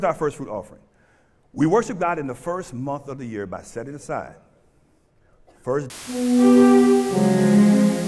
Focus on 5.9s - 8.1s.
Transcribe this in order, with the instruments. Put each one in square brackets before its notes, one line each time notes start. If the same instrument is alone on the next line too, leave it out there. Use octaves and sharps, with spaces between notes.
[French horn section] B3
[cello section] G4
[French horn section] C#3 F#3 [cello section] F3 G#3
[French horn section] C4